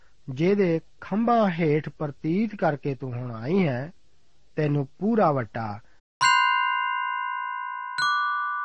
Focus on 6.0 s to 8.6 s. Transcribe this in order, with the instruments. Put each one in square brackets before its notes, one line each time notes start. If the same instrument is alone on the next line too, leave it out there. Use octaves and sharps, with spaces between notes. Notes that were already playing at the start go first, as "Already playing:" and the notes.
[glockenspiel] B5 C6 F#6 G6 C7 F7
D6 F#6